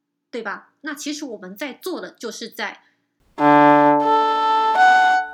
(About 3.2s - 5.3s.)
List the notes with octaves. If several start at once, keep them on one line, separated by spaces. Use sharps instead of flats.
D3
A4
F#5